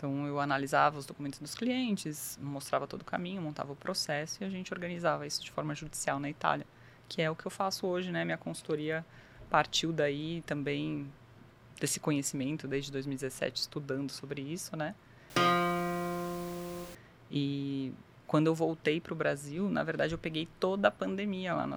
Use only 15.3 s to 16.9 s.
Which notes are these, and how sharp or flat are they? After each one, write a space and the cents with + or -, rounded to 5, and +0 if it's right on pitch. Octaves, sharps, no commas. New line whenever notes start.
F3 +0